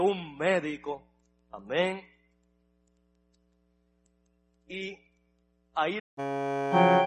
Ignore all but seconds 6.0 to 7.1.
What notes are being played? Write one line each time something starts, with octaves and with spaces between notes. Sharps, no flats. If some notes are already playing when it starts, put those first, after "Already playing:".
C#3
F3 F#3 G5